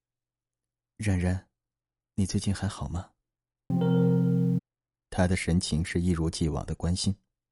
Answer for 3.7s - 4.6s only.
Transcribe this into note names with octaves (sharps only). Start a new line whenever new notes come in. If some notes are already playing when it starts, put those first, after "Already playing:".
Already playing: C3 F3 C4
A#4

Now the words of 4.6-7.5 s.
他的神情是一如既往的关心，